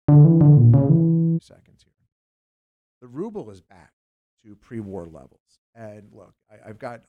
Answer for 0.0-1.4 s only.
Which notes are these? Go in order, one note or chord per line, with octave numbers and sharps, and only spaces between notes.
D3
E3
D3
A#2
C#3
E3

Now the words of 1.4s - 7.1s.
seconds here. The ruble is back to pre-war levels. And look, I, I've got.